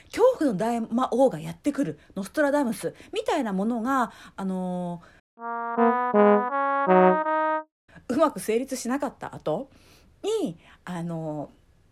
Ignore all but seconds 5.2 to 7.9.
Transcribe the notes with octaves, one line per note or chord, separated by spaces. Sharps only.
A#3
A#3 B3
G#3 B3
C#4
F#3 D#4
D#4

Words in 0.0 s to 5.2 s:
恐怖の大魔王がやってくるノストラダムスみたいなものが、あの